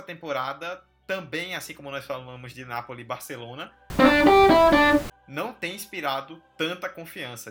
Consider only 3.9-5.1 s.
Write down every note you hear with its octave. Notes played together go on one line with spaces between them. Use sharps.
C4
D4
G4
E4
D4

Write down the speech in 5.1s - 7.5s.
não tem inspirado tanta confiança,